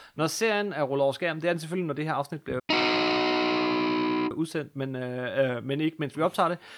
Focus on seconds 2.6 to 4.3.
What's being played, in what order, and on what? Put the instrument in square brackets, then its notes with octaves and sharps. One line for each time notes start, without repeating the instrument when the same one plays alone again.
[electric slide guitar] D#4 F#4